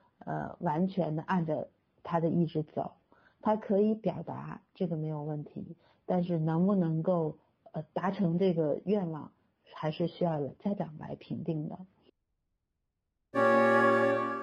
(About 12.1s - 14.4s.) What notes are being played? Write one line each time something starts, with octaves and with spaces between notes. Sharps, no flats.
A#2 C#4 G4 C#5 D5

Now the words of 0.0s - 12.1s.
呃完全的按着他的意志走。他可以表达这个没有问题，但是能不能够呃达成这个愿望，还是需要家长来评定的